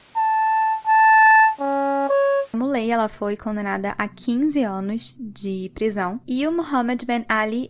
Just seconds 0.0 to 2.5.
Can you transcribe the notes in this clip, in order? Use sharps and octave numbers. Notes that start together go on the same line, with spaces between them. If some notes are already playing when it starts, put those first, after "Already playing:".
A5
A5
C#4
C#5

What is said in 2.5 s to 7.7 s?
Muley ela foi condenada a 15 anos de prisão e o Muhammad Ben Ali